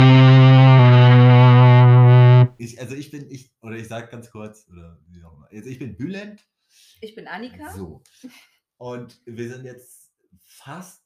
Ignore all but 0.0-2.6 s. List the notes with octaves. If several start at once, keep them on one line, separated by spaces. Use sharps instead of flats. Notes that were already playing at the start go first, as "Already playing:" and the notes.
Already playing: C3
B2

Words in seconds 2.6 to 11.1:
Ich, also ich bin, ich, oder ich sage ganz kurz, oder wie auch immer. Also ich bin Bülent. ich bin Annika. So. Und wir sind jetzt fast